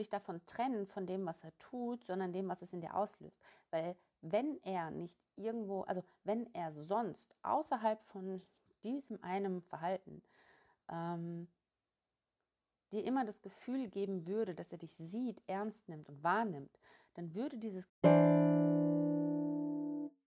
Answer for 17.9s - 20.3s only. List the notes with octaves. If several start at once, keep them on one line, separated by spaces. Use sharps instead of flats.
E3 D4 C5 D5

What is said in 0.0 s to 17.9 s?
dich davon trennen, von dem, was er tut, sondern dem, was es in dir auslöst. Weil wenn er nicht irgendwo, also wenn er sonst außerhalb von diesem einem Verhalten ähm, dir immer das Gefühl geben würde, dass er dich sieht, ernst nimmt und wahrnimmt, dann würde dieses